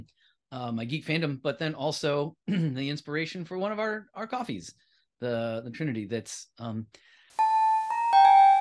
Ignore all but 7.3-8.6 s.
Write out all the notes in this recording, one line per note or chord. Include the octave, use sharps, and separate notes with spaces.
A5
A#5
G5
G#5